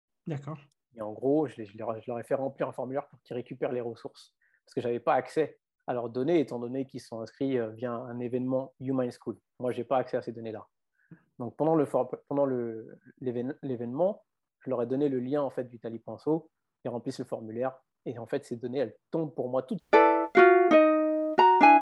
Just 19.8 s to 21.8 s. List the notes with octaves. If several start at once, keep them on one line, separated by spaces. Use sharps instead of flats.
E4 A4 B4 D5
F4 F#4 F5
D#4 D#5
F#4 A#5
D4 E4 G#5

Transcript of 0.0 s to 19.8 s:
D'accord. Et en gros, je, je, leur, ai fait remplir un formulaire pour qu'ils récupèrent les ressources. Parce que je n'avais pas accès à leurs données, étant donné qu'ils sont inscrits euh, via un événement Human School. Moi, je n'ai pas accès à ces données-là. Donc, pendant, le, pendant l'événement, je leur ai donné le lien en fait, du Tali.so, ils remplissent le formulaire, et en fait, ces données, elles tombent pour moi tout de